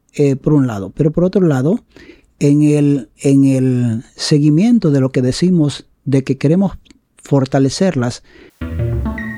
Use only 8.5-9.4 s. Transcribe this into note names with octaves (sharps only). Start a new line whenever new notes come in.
E2
A#2
C#2
A3
A#6